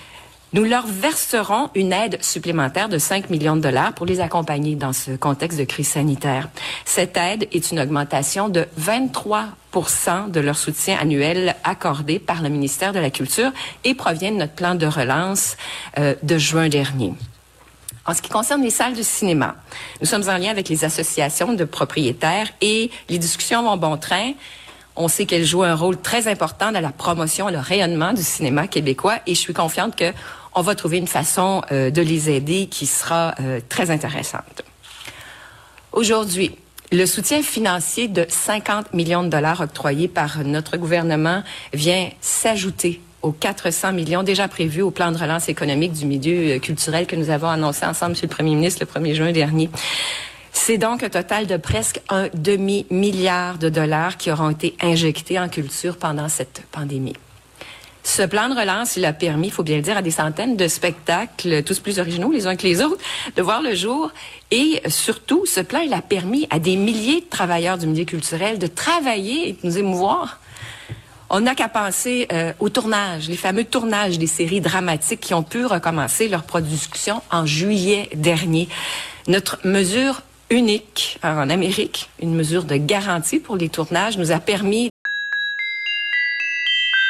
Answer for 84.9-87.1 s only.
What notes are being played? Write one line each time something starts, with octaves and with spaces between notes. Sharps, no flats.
G#6
G#6
C7
F7
B6
E7
G7
G6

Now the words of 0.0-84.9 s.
nous leur verserons une aide supplémentaire de 5 millions de dollars pour les accompagner dans ce contexte de crise sanitaire. Cette aide est une augmentation de 23% de leur soutien annuel accordé par le ministère de la Culture et provient de notre plan de relance euh, de juin dernier. En ce qui concerne les salles de cinéma, nous sommes en lien avec les associations de propriétaires et les discussions vont bon train. On sait qu'elles jouent un rôle très important dans la promotion et le rayonnement du cinéma québécois et je suis confiante que on va trouver une façon euh, de les aider qui sera euh, très intéressante. Aujourd'hui, le soutien financier de 50 millions de dollars octroyés par notre gouvernement vient s'ajouter aux 400 millions déjà prévus au plan de relance économique du milieu euh, culturel que nous avons annoncé ensemble, Monsieur le Premier ministre, le 1er juin dernier. C'est donc un total de presque un demi-milliard de dollars qui auront été injectés en culture pendant cette pandémie. Ce plan de relance, il a permis, il faut bien le dire, à des centaines de spectacles, tous plus originaux les uns que les autres, de voir le jour. Et surtout, ce plan, il a permis à des milliers de travailleurs du milieu culturel de travailler et de nous émouvoir. On n'a qu'à penser euh, au tournage, les fameux tournages des séries dramatiques qui ont pu recommencer leur production en juillet dernier. Notre mesure unique en Amérique, une mesure de garantie pour les tournages, nous a permis